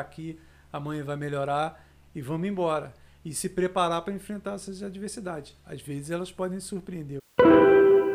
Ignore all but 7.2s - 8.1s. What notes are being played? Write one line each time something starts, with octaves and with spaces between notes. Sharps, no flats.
B4
E4
G4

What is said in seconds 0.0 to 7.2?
aqui, amanhã vai melhorar e vamos embora. E se preparar para enfrentar essas adversidades. Às vezes elas podem surpreender.